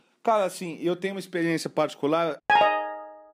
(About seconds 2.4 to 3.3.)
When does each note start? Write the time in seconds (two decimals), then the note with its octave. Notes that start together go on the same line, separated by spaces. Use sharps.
2.50 G#5
2.55 A#5
2.61 D#5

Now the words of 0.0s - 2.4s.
Cara, assim, eu tenho uma experiência particular.